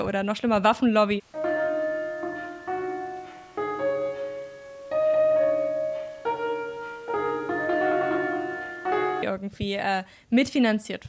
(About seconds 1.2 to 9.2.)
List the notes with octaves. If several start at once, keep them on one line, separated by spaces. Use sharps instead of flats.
D#4
F4
D#4
F4
F#4
G#4
C#5
D#5
D#5
D#5
C#5
A#4
A#4
G#4
F4
D#4
F4
F#4
F4
F#4
F4
F#4
G#4